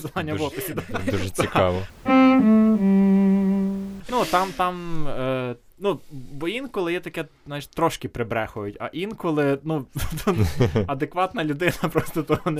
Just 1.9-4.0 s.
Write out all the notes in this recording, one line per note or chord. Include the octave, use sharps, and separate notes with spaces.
C4
A3
G3